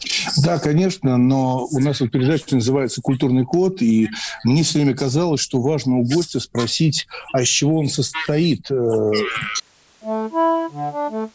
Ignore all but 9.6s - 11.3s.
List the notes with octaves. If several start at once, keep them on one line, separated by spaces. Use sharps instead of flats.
A3
E4
D3
D4
A3